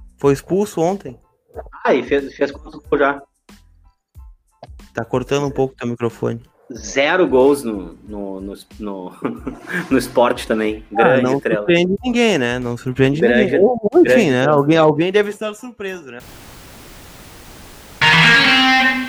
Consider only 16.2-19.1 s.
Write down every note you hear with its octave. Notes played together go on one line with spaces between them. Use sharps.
D#3
E3
A#3
C#4
C4